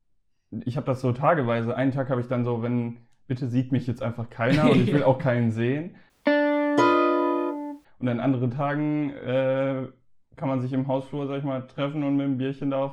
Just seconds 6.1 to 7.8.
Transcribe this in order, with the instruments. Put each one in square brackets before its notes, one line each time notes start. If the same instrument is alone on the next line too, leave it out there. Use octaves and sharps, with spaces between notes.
[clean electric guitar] D4
[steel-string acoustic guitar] F4 B4 D#5